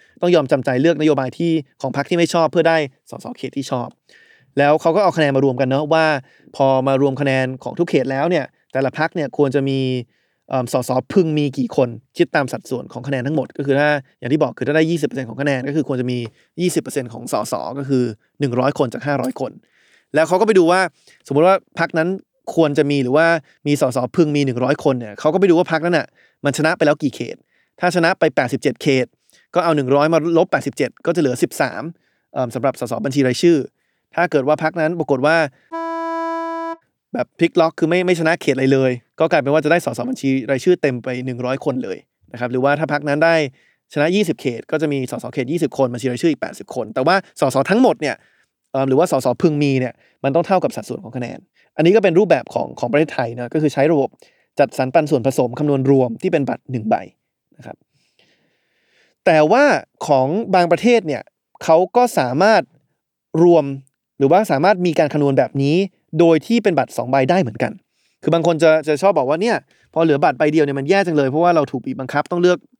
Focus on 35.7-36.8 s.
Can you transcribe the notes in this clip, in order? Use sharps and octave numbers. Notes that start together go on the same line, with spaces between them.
E4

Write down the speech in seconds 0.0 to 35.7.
ต้องยอมจำใจเลือกนโยบายที่ของพรรคที่ไม่ชอบเพื่อได้สสเขตที่ชอบแล้วเขาก็เอาคะแนนมารวมกันเนาะว่าพอมารวมคะแนนของทุกเขตแล้วเนี่ย แต่ละพรรคเนี่ยควรจะมี เอิ่มสสพึงมีกี่คนคิดตามสัดส่วนของคะแนนทั้งหมด ก็คือถ้าอย่างที่บอกคือถ้าได้ 20%ของคะแนนก็คือควรจะมี 20%ของสสก็คือ 100 คนจาก 500 คน แล้วเขาก็ไปดูว่าสมมุติว่าพรรคนั้นควรจะมีหรือว่า มีสสพึงมี 100 คนเนี่ยเขาก็ไปดูว่าพรรคนั้นน่ะ มันชนะไปแล้วกี่เขตถ้าชนะไป 87 เขต ก็เอา 100 มาลบ 87 ก็จะเหลือ 13 เอิ่มสำหรับสสบัญชีรายชื่อถ้าเกิดว่าพรรคนั้นปรากฏว่า